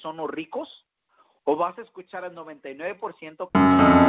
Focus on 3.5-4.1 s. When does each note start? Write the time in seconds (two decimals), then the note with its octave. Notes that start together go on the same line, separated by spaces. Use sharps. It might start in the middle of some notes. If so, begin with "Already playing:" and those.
3.55 F#2
3.79 F2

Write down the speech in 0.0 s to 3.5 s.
son los ricos? ¿O vas a escuchar al 99%